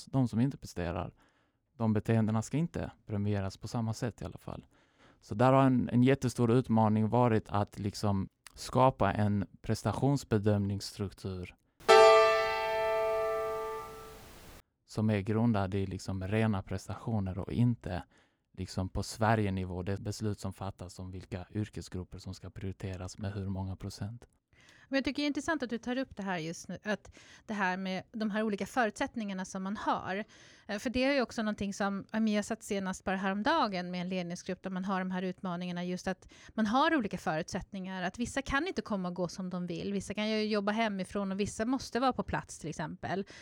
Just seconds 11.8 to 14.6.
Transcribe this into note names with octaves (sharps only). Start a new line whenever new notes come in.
G4 A4 E5 G5